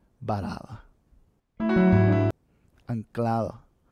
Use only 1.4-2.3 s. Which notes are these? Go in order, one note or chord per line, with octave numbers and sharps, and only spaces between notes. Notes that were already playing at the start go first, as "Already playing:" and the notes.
A3 E4
F#4
F#3 E4
G#2 E4
D4 E4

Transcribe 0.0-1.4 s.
varada,